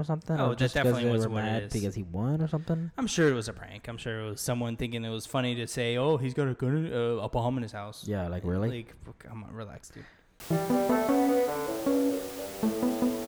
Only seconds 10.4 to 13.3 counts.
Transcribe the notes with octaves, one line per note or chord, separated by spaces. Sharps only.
E3 G3
G3 B3
A3 B3
B3 C#4
B3
D3
A2
G2 C#4
F#2
G2
A2 A3
B3
B3